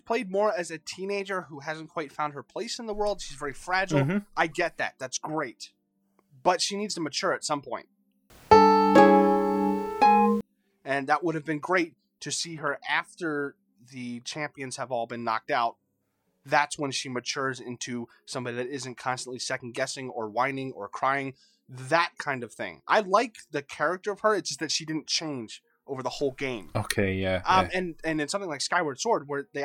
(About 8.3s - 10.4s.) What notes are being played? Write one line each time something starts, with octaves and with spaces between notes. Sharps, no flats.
G3 D4 A4 G#5
E4 G#4 C#5
G#3 A#4 G#5 C6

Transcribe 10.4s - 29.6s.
And that would have been great to see her after the champions have all been knocked out. That's when she matures into somebody that isn't constantly second guessing or whining or crying. That kind of thing. I like the character of her. It's just that she didn't change over the whole game. Okay, yeah. Um, yeah. and and in something like Skyward Sword, where they